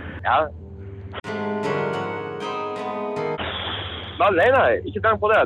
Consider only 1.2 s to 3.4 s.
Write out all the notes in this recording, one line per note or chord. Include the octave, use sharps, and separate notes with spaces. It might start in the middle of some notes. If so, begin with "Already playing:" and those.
G#2 C3 G#3 A3
F2 D3 G3 D4 A#4 C#5
G#2 C#5 F#5
B3 C4 D#4 G#4 G5
G#3 A3 B3
D#3 A#3 A4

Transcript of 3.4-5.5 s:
Men nei, nei, ikke tenk på det.